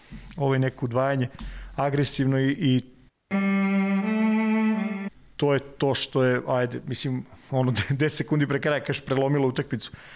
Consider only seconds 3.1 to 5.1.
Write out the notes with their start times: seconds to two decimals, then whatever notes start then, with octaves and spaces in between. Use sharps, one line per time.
3.31 G3
4.04 A3
4.77 G3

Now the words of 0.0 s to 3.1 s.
ovaj neko udvajanje agresivno i, i